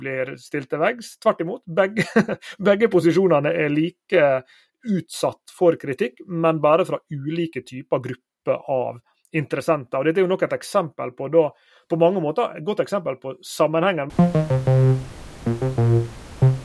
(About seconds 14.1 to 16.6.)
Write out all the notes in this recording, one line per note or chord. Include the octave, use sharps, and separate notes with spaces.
F3
D#3
C3
C3
A#2
C3
A#2
C3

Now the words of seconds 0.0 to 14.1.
blir stilt til veggs. Tvert imot. Begge, begge posisjonene er like utsatt for kritikk, men bare fra ulike typer grupper av interessenter. Og Dette er jo nok et eksempel på da, på mange måter, et godt eksempel på sammenhengen